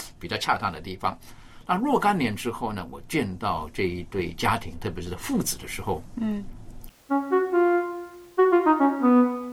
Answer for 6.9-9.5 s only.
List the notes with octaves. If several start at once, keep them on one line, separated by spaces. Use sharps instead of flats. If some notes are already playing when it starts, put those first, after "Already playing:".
C#4
F#4
F4
F#4
F4
D#4
C#4
B3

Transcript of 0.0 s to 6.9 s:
比较恰当的地方。那若干年之后呢，我见到这一对家庭，特别是父子的时候，嗯